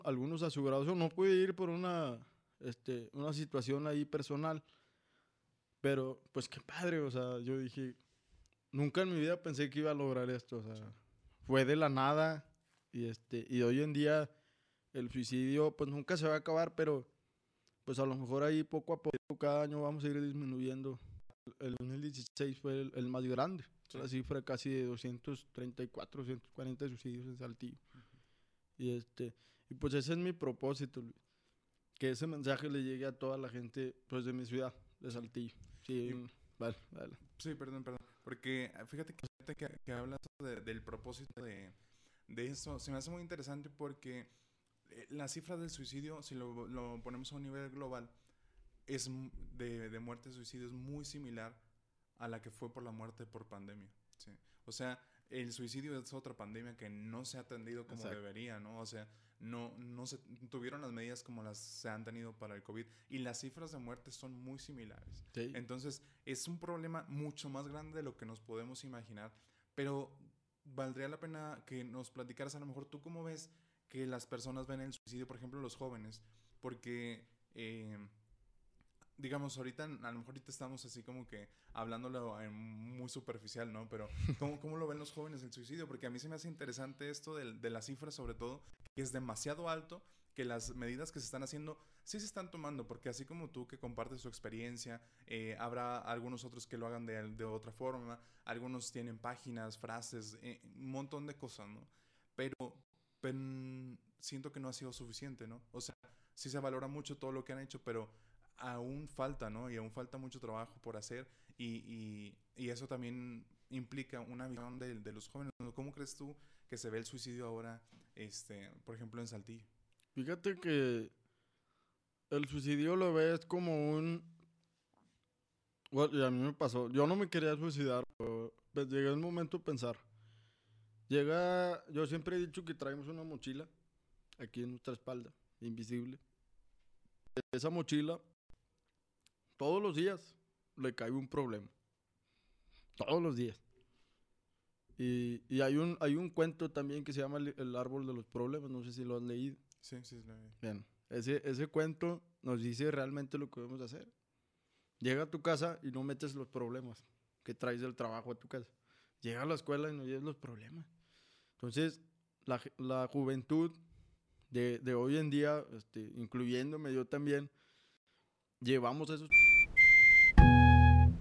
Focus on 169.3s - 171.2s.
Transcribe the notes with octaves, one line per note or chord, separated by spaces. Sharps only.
D7
C7
E2 B2 G#5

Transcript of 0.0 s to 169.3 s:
algunos a su graduación. No pude ir por una, este, una situación ahí personal. Pero pues qué padre, o sea, yo dije, nunca en mi vida pensé que iba a lograr esto. O sea, fue de la nada. Y, este, y hoy en día el suicidio pues nunca se va a acabar, pero pues a lo mejor ahí poco a poco cada año vamos a ir disminuyendo. El 2016 fue el, el más grande, Sí. la cifra casi de 234, 240 suicidios en Saltillo. Y este, y pues ese es mi propósito, Luis, que ese mensaje le llegue a toda la gente pues de mi ciudad, de Saltillo. Sí, Y- vale, vale. Sí, perdón, perdón. Porque ah, fíjate que, que, que hablas de- del propósito de, de eso, se me hace muy interesante porque eh, la cifra del suicidio, si lo, lo ponemos a un nivel global, es de, de muerte de suicidio es muy similar a la que fue por la muerte por pandemia. ¿sí? O sea, el suicidio es otra pandemia que no se ha atendido como debería, ¿no? O sea, no, no se tuvieron las medidas como las se han tenido para el COVID y las cifras de muerte son muy similares. Entonces, es un problema mucho más grande de lo que nos podemos imaginar, pero valdría la pena que nos platicaras a lo mejor tú cómo ves que las personas ven el suicidio, por ejemplo, los jóvenes, porque... Eh, digamos, ahorita, a lo mejor ahorita estamos así como que hablándolo en muy superficial, ¿no? Pero ¿cómo, ¿cómo, lo ven los jóvenes el suicidio? Porque a mí se me hace interesante esto de, de las cifras, sobre todo, que es demasiado alto, que las medidas que se están haciendo sí se están tomando, porque así como tú que compartes tu experiencia, eh, habrá algunos otros que lo hagan de, de, otra forma, algunos tienen páginas, frases, eh, un montón de cosas, ¿no? Pero, pero siento que no ha sido suficiente, ¿no? O sea, sí se valora mucho todo lo que han hecho, pero aún falta, ¿no? Y aún falta mucho trabajo por hacer y, y, eso también implica una visión de, de, los jóvenes. ¿Cómo crees tú que se ve el suicidio ahora, este, por ejemplo, en Saltillo? Fíjate que el suicidio lo ves como un... Bueno, y a mí me pasó. Yo no me quería suicidar, pero pues, llega el momento de pensar. Llega... Yo siempre he dicho que traemos una mochila aquí en nuestra espalda, invisible. Esa mochila todos los días le cae un problema. Todos los días. Y, y, hay, un, hay un cuento también que se llama el, árbol de los problemas, no sé si lo has leído. Sí, sí, lo he Bien, ese, ese cuento nos dice realmente lo que debemos hacer. Llega a tu casa y no metes los problemas que traes del trabajo a tu casa. Llega a la escuela y no lleves los problemas. Entonces, la, la juventud de, de, hoy en día, este, incluyéndome yo también, llevamos esos